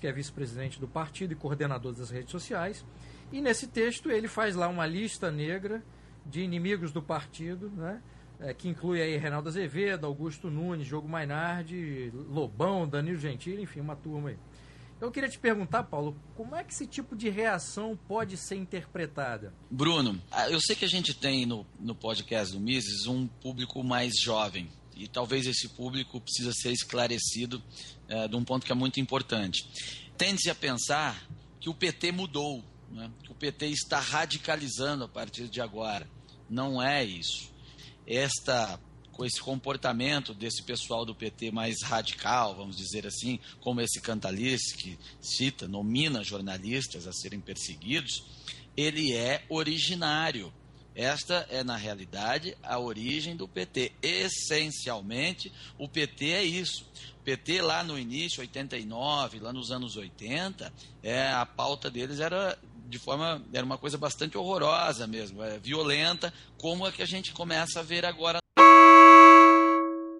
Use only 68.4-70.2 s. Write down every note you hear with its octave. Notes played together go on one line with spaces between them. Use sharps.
E4 C#5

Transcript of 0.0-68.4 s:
que é vice-presidente do partido e coordenador das redes sociais. E nesse texto ele faz lá uma lista negra de inimigos do partido, né? É, que inclui aí Reinaldo Azevedo, Augusto Nunes, Diogo Mainardi, Lobão, Danilo Gentili, enfim, uma turma aí. Eu queria te perguntar, Paulo, como é que esse tipo de reação pode ser interpretada? Bruno, eu sei que a gente tem no, no podcast do Mises um público mais jovem. E talvez esse público precisa ser esclarecido é, de um ponto que é muito importante. Tende-se a pensar que o PT mudou né, o PT está radicalizando a partir de agora. Não é isso. Esta com esse comportamento desse pessoal do PT mais radical, vamos dizer assim, como esse Cantalice que cita, nomina jornalistas a serem perseguidos, ele é originário. Esta é, na realidade, a origem do PT. Essencialmente, o PT é isso. O PT lá no início, 89, lá nos anos 80, é, a pauta deles era de forma. Era uma coisa bastante horrorosa mesmo, é, violenta, como é que a gente começa a ver agora